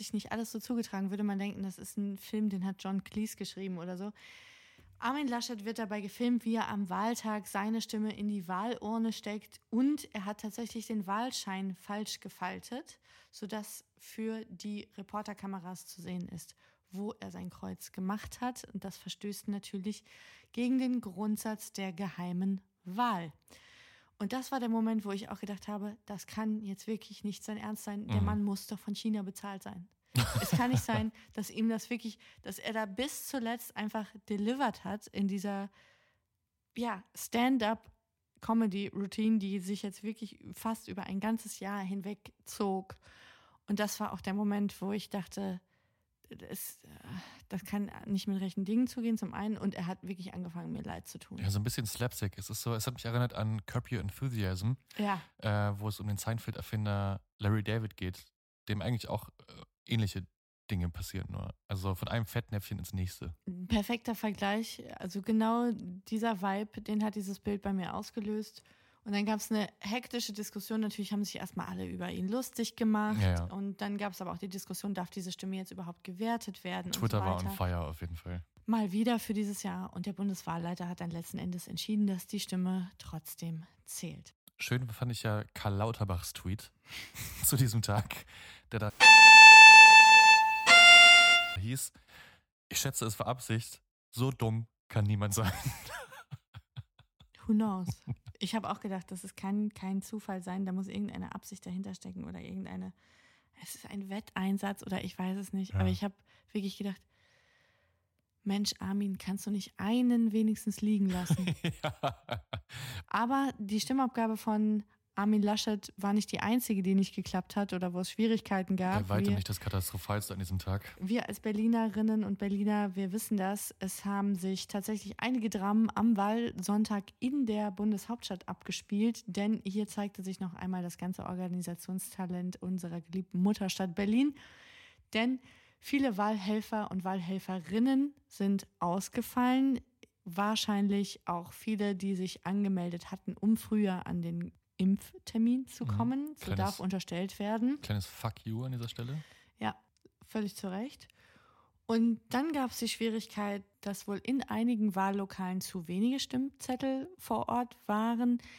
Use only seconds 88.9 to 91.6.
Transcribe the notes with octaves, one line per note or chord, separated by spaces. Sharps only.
A5
F5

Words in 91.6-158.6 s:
hieß, ich schätze, es war Absicht. So dumm kann niemand sein. Who knows? Ich habe auch gedacht, das kann kein Zufall sein. Da muss irgendeine Absicht dahinter stecken oder irgendeine. Es ist ein Wetteinsatz oder ich weiß es nicht. Ja. Aber ich habe wirklich gedacht, Mensch, Armin, kannst du nicht einen wenigstens liegen lassen? ja. Aber die Stimmabgabe von Armin Laschet war nicht die einzige, die nicht geklappt hat oder wo es Schwierigkeiten gab. Bei weitem nicht das Katastrophalste an diesem Tag. Wir als Berlinerinnen und Berliner, wir wissen das. Es haben sich tatsächlich einige Dramen am Wahlsonntag in der Bundeshauptstadt abgespielt, denn hier zeigte sich noch einmal das ganze Organisationstalent unserer geliebten Mutterstadt Berlin. Denn viele Wahlhelfer und Wahlhelferinnen sind ausgefallen wahrscheinlich auch viele, die sich angemeldet hatten, um früher an den Impftermin zu mhm. kommen. Mhm. So kleines, darf unterstellt werden. Kleines Fuck you an dieser Stelle. Ja, völlig zu Recht. Und dann gab es die Schwierigkeit, dass wohl in einigen Wahllokalen zu wenige Stimmzettel vor Ort waren,